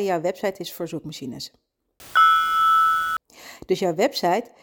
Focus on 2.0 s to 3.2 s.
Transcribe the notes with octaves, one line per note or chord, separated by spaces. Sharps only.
E6 F#6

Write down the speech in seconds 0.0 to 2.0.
jouw website is voor zoekmachines.